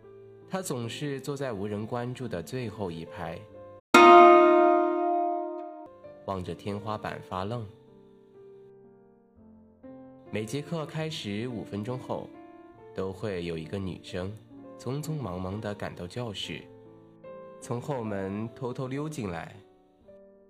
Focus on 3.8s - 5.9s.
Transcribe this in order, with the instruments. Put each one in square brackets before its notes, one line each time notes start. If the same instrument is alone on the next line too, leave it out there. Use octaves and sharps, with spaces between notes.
[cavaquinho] D#4 F4 D#5 F5